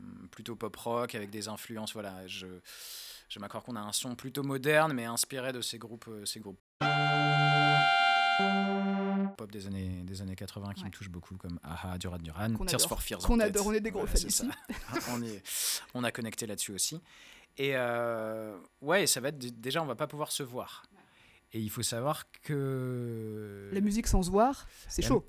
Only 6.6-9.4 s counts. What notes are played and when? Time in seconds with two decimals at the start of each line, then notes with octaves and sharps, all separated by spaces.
6.81 D3 F5 G5
8.39 G3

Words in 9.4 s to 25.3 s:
pop des années des années 80 qui Ouais. me touchent beaucoup, comme Aha, Duran Duran, Tears for Fears. Qu'on adore, on est des gros Voilà, fans ici. on est on a connecté là-dessus aussi. Et ouais, ça va être déjà, on va pas pouvoir se voir. Et il faut savoir que La musique sans se voir, c'est chaud.